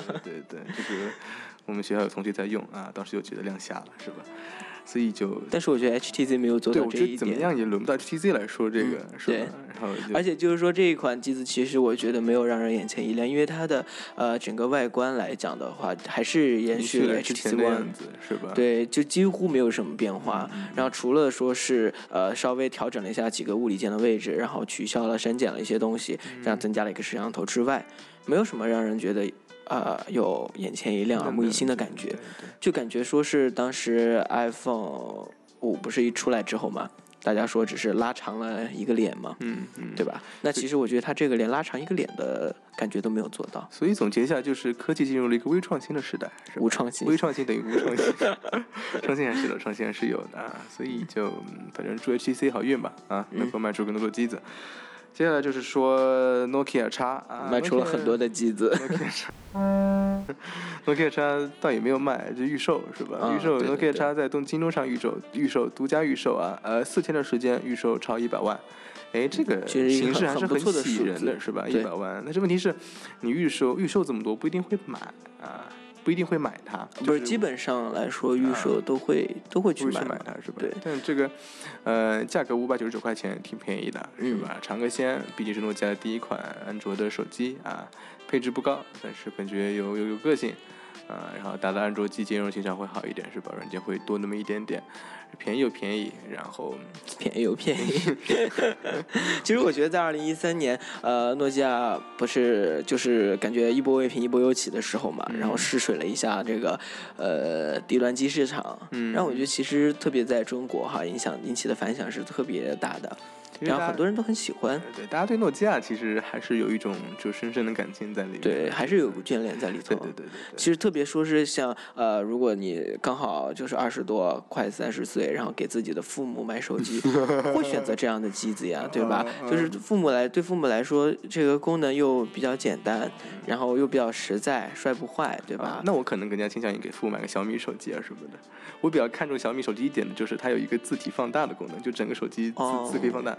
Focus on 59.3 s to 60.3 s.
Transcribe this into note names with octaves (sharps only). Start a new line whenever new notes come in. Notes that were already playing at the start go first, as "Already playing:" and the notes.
G3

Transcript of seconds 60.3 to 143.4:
Nokia 叉倒也没有卖，就预售是吧？啊预售 Nokia 叉在东京东上预售，预售独家预售啊，呃，四天的时间预售超一百万。哎，这个形式还是很不错的吸引人的，是吧？一百万，但是问题是，你预售预售这么多，不一定会买啊，不一定会买它。就是基本上来说，预售都会、都会去买它是吧？对，但这个，呃，价格五百九十九块钱挺便宜的，是嗯吧？尝个鲜，毕竟是诺基亚的第一款安卓的手机啊，配置不高，但是感觉有有有个性。啊，然后打到安卓机兼容性上会好一点，是吧？软件会多那么一点点，便宜又便宜，然后便宜又便宜。其实我觉得在二零一三年，呃，诺基亚不是就是感觉一波未平一波又起的时候嘛，然后试水了一下这个呃低端机市场，嗯然后我觉得其实特别在中国哈，影响引起的反响是特别大的，然后很多人都很喜欢，对对，大家对诺基亚其实还是有一种就深深的感情在里面。对，还是有个眷恋在里头。对对对对对。其实特别说是像呃，如果你刚好就是二十多快三十岁，然后给自己的父母买手机，会选择这样的机子呀， 对吧？嗯就是父母来对父母来说，这个功能又比较简单，然后又比较实在，摔不坏，对吧啊？那我可能更加倾向于给父母买个小米手机啊什么的。我比较看重小米手机一点的就是它有一个字体放大的功能，就整个手机字、哦字可以放大。